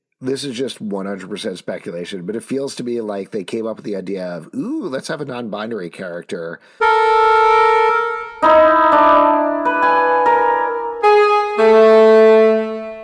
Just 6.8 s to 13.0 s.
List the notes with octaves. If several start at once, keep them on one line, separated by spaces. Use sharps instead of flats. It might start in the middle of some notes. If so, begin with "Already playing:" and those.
A4 A#4
D#4 E4
D4
B4
G#5
A#4
G#4
A3